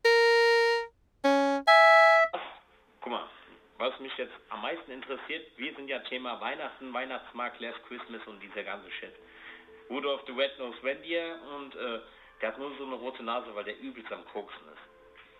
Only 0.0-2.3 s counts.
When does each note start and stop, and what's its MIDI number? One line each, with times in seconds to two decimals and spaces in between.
0.05 0.82 70
1.25 1.57 61
1.68 2.24 76
1.68 2.16 80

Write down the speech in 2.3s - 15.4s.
Was, guck mal, was mich jetzt am meisten interessiert, wir sind ja Thema Weihnachten, Weihnachtsmarkt, Last Christmas und dieser ganze Shit. Rudolf the Red-Nosed Reindeer und äh, der hat nur so eine rote Nase, weil der übelst am Koksen ist.